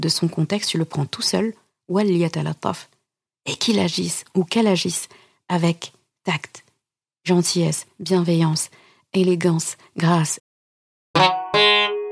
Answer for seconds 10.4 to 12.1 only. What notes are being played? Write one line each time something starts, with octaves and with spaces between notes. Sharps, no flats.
E3
F#3
G#3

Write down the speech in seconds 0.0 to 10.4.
de son contexte, tu le prends tout seul, et qu'il agisse ou qu'elle agisse avec tact, gentillesse, bienveillance, élégance, grâce,